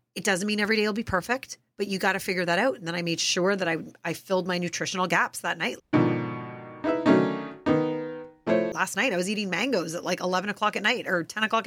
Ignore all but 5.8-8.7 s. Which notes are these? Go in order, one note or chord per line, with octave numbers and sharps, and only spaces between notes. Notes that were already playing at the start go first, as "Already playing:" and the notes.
G#2 B2 D3 D#3 F3
D#4 E4 B4 E5
D3 D#3 F#3 A3 C#4 D#4
D#3 B3 D#4
F3 A3 E4 C5 C#5